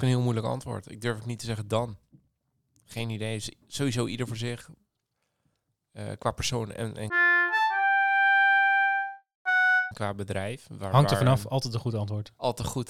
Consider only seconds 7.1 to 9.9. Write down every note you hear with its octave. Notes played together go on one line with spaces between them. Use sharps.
F4
A5
G5
F#5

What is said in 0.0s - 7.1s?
ook een heel moeilijk antwoord. Ik durf het niet te zeggen dan. Geen idee. Sowieso ieder voor zich. eh, qua persoon en, en